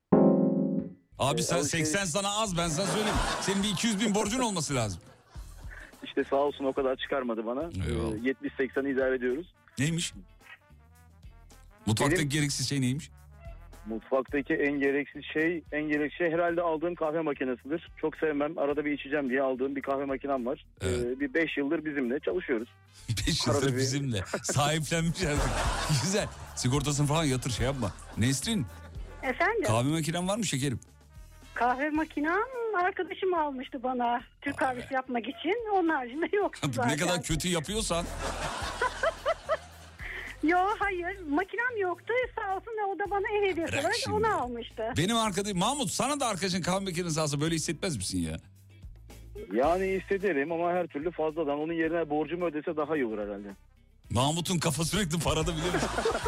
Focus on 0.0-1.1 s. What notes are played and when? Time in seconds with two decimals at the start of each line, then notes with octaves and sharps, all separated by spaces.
0.12 E3 F#3 G#3 C4 C#4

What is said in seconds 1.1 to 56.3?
Abi Ee, sen alışveriş- 80 sana az ben sana söyleyeyim. Senin bir 200 bin borcun olması lazım. İşte sağ olsun o kadar çıkarmadı bana. Eyvallah. Ee, 70-80'i idare ediyoruz. Neymiş? Mutfaktaki Benim- gereksiz şey neymiş? Mutfaktaki en gereksiz şey, en gereksiz şey herhalde aldığım kahve makinesidir. Çok sevmem. Arada bir içeceğim diye aldığım bir kahve makinem var. Evet. Ee, bir 5 yıldır bizimle çalışıyoruz. 5 Arada yıldır bir- bizimle. Sahiplenmiş artık. Güzel. Sigortasını falan yatır şey yapma. Nesrin Efendim kahve makinen var mı şekerim? kahve makinem arkadaşım almıştı bana Türk kahvesi yapmak için. Onun haricinde zaten. ne kadar kötü yapıyorsan. Yo hayır makinem yoktu sağ olsun o da bana ev hediyesi olarak şimdi. onu almıştı. Benim arkadaşım Mahmut sana da arkadaşın kahve makinesi alsa böyle hissetmez misin ya? Yani hissederim ama her türlü fazladan onun yerine borcumu ödese daha iyi olur herhalde. Mahmut'un kafa sürekli parada misin?